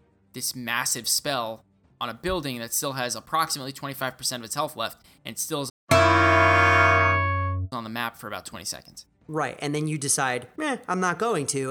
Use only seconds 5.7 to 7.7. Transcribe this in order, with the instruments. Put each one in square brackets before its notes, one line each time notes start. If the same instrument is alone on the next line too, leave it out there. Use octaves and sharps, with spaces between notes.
[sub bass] F#2 [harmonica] D#3 A#3 F4 [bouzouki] E4 [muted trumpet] C#5